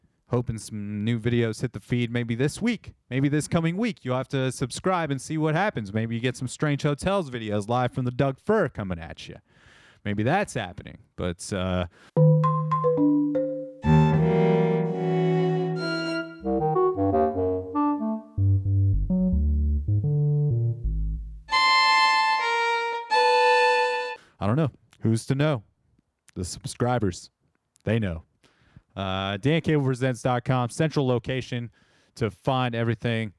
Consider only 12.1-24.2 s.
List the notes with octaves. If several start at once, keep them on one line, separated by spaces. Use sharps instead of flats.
D#3
C6
C6
B4
D4
C5
D#2 A5
E3 F#3 G3 A#3
E3 C#4 F#4
E4 F6
C2
D#3
F#4
G2
D#2
F#2
D4
A3
G2
G2
G1
F#3
D2
G#2
D3
A#2
G#1
A5 C6
A#4
B4 A5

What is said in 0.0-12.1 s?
Hoping some new videos hit the feed maybe this week, maybe this coming week. You'll have to subscribe and see what happens. Maybe you get some Strange Hotels videos live from the Doug Fir coming at you. Maybe that's happening, but uh,